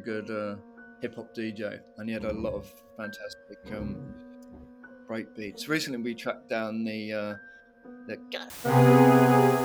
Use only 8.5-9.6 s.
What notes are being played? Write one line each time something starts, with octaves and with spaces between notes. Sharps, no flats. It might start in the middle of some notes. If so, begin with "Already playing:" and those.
C3 B3 G#4